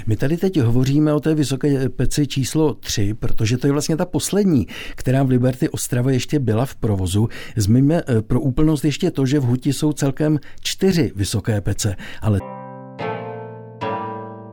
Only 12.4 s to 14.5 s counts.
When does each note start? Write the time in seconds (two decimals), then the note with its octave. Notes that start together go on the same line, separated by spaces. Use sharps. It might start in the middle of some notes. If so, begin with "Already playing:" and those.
Already playing: C3 G3 C4 G4
12.99 A#2 F3 A3
13.81 A2 G3 A#3